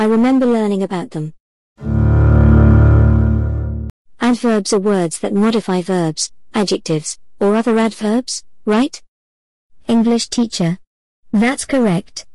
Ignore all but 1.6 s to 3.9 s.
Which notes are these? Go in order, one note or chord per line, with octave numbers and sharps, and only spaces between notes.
D2 A2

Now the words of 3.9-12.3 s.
Adverbs are words that modify verbs, adjectives, or other adverbs, right? English teacher. That's correct,